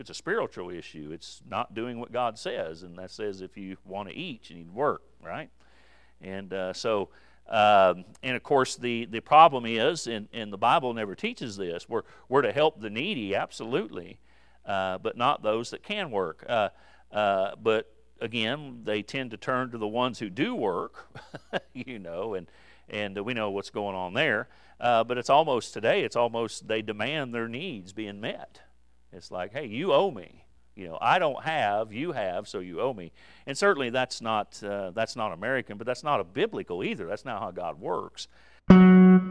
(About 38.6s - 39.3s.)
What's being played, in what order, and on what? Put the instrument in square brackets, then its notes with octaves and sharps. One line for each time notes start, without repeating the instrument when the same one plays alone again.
[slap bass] F#3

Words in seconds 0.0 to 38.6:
It's a spiritual issue. It's not doing what God says, and that says if you want to eat, you need to work, right? And uh, so, um, and of course, the the problem is, and, and the Bible never teaches this. We're we're to help the needy, absolutely, uh, but not those that can work. Uh, uh, but again, they tend to turn to the ones who do work, you know, and and we know what's going on there. Uh, but it's almost today, it's almost they demand their needs being met. It's like, hey, you owe me. You know, I don't have, you have, so you owe me. And certainly that's not uh, that's not American, but that's not a biblical either. That's not how God works.